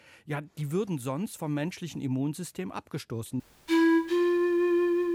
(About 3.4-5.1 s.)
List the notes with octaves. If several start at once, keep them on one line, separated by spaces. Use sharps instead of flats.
E4
F4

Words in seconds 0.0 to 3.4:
Ja, die würden sonst vom menschlichen Immunsystem abgestoßen.